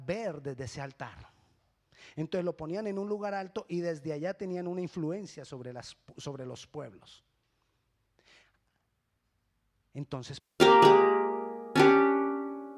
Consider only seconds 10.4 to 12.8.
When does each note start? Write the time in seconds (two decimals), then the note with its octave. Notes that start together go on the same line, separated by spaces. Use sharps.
10.60 A#3 G4 F5
10.82 G#3 G4
11.76 C#4 D4 G4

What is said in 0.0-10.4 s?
ver desde ese altar. Entonces lo ponían en un lugar alto y desde allá tenían una influencia sobre, las, sobre los pueblos. Entonces